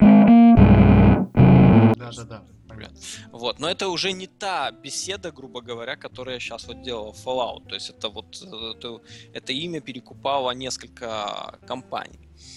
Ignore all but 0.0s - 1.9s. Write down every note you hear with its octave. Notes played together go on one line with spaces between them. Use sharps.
G#3 A3 C4
A#3
B1 G2 G3 G#3
E1 G2 C3 F#3
A2 A#3